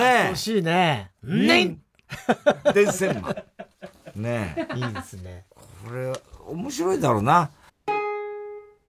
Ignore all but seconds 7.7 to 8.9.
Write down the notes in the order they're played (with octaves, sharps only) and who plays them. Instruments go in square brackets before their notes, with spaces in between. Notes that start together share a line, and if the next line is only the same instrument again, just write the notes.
[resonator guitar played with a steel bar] G#4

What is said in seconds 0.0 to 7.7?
やってほしいね。人、伝染マン。ねえ。いいですね。これ、面白いだろうな。